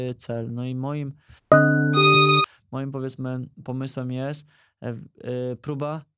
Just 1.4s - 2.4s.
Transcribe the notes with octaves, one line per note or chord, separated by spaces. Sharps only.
D3 C4 D#5 F#6
G4 D#6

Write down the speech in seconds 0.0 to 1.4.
cel. No i moim,